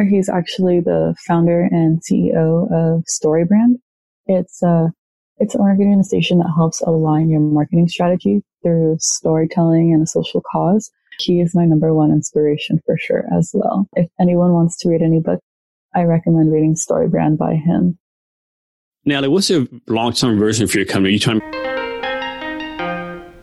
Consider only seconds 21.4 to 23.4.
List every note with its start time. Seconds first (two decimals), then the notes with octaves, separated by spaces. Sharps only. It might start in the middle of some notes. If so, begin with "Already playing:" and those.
Already playing: D#4
21.53 C5
21.64 C4
21.77 A#4
22.03 C4 G#5
22.22 A#5
22.41 D#4
22.60 A#5
22.79 F3 G5